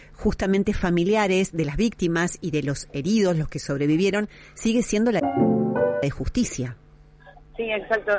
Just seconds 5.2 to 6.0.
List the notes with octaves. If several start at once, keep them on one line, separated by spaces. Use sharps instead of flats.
C#4 C#5 F5 G5
B2 D3 F3 A3 C4
B4 D5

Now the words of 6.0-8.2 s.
de justicia. Sí, exacto.